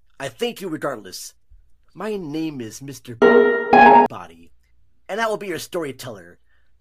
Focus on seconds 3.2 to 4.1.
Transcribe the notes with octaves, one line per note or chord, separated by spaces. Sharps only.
A#4
G#5
A#5